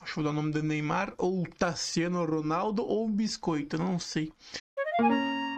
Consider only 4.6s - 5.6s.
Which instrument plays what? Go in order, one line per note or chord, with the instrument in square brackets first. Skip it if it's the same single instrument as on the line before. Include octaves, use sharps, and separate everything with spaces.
[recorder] C#5
D#5
F5
[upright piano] A#3 [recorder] G#5
[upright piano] C#4 [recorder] A#5